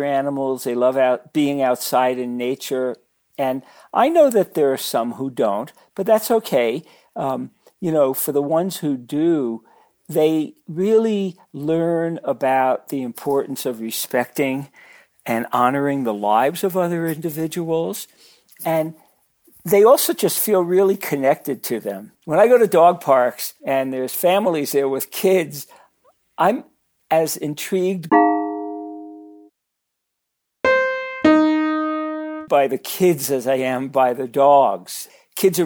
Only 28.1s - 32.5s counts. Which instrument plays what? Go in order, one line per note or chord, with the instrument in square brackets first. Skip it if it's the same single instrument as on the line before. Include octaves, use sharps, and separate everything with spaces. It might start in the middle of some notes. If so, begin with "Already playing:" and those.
[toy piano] D#4 G#4 F5 A#5
[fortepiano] C5
D#4